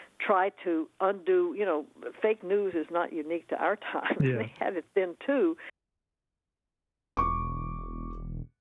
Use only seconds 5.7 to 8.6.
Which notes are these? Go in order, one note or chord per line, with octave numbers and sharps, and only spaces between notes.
E1 C#6 D6